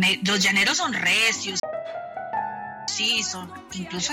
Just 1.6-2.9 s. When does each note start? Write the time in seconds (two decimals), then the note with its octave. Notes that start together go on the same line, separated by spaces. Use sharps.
1.63 D#5
1.73 E5
1.95 F5
2.17 F#5
2.33 A5
2.37 G#5